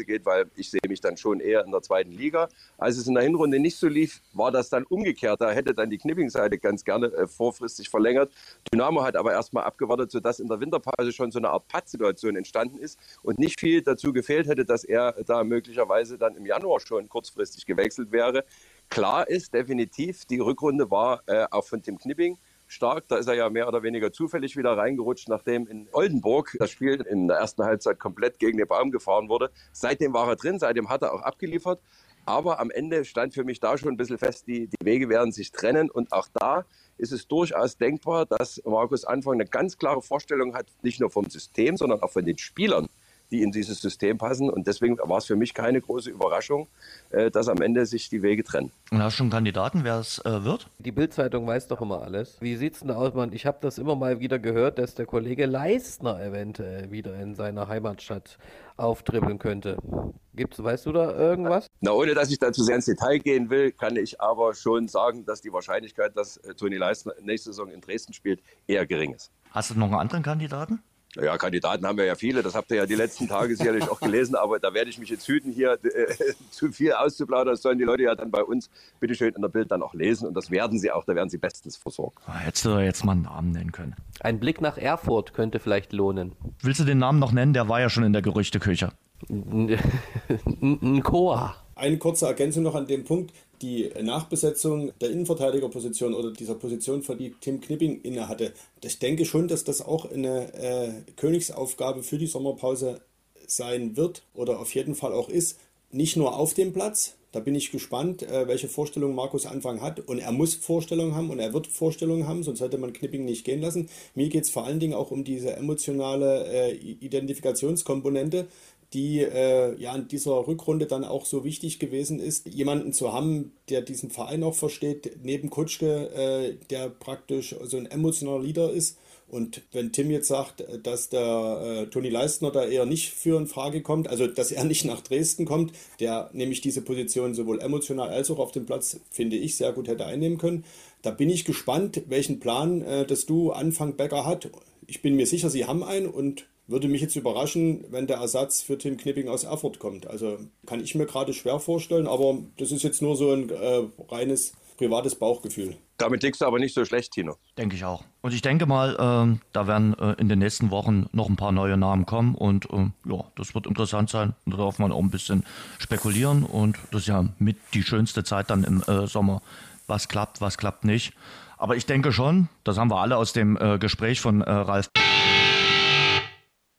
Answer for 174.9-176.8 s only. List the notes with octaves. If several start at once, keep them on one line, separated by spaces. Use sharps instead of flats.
G4 A4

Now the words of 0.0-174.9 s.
geht, weil ich sehe mich dann schon eher in der zweiten Liga. Als es in der Hinrunde nicht so lief, war das dann umgekehrt. Da hätte dann die Knipping-Seite ganz gerne vorfristig verlängert. Dynamo hat aber erstmal abgewartet, sodass in der Winterpause schon so eine Art Pattsituation entstanden ist und nicht viel dazu gefehlt hätte, dass er da möglicherweise dann im Januar schon kurzfristig gewechselt wäre. Klar ist definitiv, die Rückrunde war äh, auch von Tim Knipping stark. Da ist er ja mehr oder weniger zufällig wieder reingerutscht, nachdem in Oldenburg das Spiel in der ersten Halbzeit komplett gegen den Baum gefahren wurde. Seitdem war er drin, seitdem hat er auch abgeliefert. Aber am Ende stand für mich da schon ein bisschen fest, die, die Wege werden sich trennen. Und auch da ist es durchaus denkbar, dass Markus Anfang eine ganz klare Vorstellung hat, nicht nur vom System, sondern auch von den Spielern, die in dieses System passen. Und deswegen war es für mich keine große Überraschung, äh, dass am Ende sich die Wege trennen. Und hast du schon Kandidaten, wer es äh, wird? Die Bildzeitung weiß doch immer alles. Wie sieht's denn aus, Mann? Ich habe das immer mal wieder gehört, dass der Kollege Leistner eventuell wieder in seiner Heimatstadt auftribbeln könnte. Gibt's, weißt du da irgendwas? Na, ohne dass ich dazu sehr ins Detail gehen will, kann ich aber schon sagen, dass die Wahrscheinlichkeit, dass äh, Toni Leistner nächste Saison in Dresden spielt, eher gering ist. Hast du noch einen anderen Kandidaten? Ja, Kandidaten haben wir ja viele, das habt ihr ja die letzten Tage sicherlich auch gelesen, aber da werde ich mich jetzt hüten, hier äh, zu viel auszuplaudern. Das sollen die Leute ja dann bei uns bitteschön in der Bild dann auch lesen und das werden sie auch, da werden sie bestens versorgt. Ah, hättest du jetzt mal einen Namen nennen können. Ein Blick nach Erfurt könnte vielleicht lohnen. Willst du den Namen noch nennen? Der war ja schon in der Gerüchteküche. Ein Chor. Eine kurze Ergänzung noch an dem Punkt. Die Nachbesetzung der Innenverteidigerposition oder dieser Position, für die Tim Knipping innehatte. Ich denke schon, dass das auch eine äh, Königsaufgabe für die Sommerpause sein wird oder auf jeden Fall auch ist. Nicht nur auf dem Platz, da bin ich gespannt, äh, welche Vorstellungen Markus Anfang hat. Und er muss Vorstellungen haben und er wird Vorstellungen haben, sonst hätte man Knipping nicht gehen lassen. Mir geht es vor allen Dingen auch um diese emotionale äh, Identifikationskomponente die äh, ja in dieser Rückrunde dann auch so wichtig gewesen ist, jemanden zu haben, der diesen Verein auch versteht, neben Kutschke, äh, der praktisch so ein emotionaler Leader ist. Und wenn Tim jetzt sagt, dass der äh, Toni Leistner da eher nicht für in Frage kommt, also dass er nicht nach Dresden kommt, der nämlich diese Position sowohl emotional als auch auf dem Platz, finde ich, sehr gut hätte einnehmen können. Da bin ich gespannt, welchen Plan äh, das Du Anfang Becker hat. Ich bin mir sicher, sie haben einen und würde mich jetzt überraschen, wenn der Ersatz für Tim Knipping aus Erfurt kommt. Also kann ich mir gerade schwer vorstellen, aber das ist jetzt nur so ein äh, reines privates Bauchgefühl. Damit liegst du aber nicht so schlecht, Tino. Denke ich auch. Und ich denke mal, äh, da werden äh, in den nächsten Wochen noch ein paar neue Namen kommen und äh, ja, das wird interessant sein. Und da darf man auch ein bisschen spekulieren und das ist ja mit die schönste Zeit dann im äh, Sommer. Was klappt, was klappt nicht. Aber ich denke schon, das haben wir alle aus dem äh, Gespräch von äh, Ralf